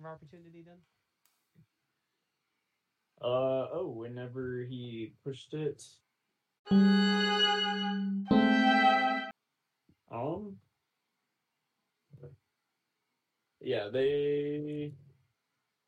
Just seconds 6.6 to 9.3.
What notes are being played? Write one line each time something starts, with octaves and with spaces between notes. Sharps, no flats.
G3 G#4 F#6
G#3 A3 C4 E5 G5